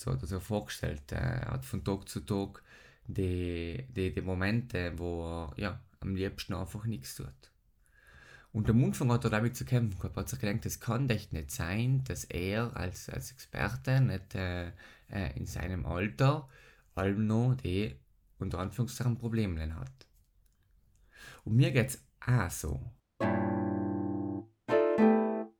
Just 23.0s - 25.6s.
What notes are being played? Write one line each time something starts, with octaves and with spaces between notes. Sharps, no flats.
G2 A#2 E4 C#5
D#4 F4 A4 B4 D5 E5
A3 B3 E4 G4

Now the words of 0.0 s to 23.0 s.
so das er vorgestellt, äh, er hat von Tag zu Tag die, die, die Momente, wo er ja, am liebsten einfach nichts tut. Und am Anfang hat er damit zu kämpfen gehabt, hat sich gedacht, es kann echt nicht sein, dass er als, als Experte nicht äh, äh, in seinem Alter allem noch die unter Anführungszeichen Probleme hat. Und mir geht's auch so.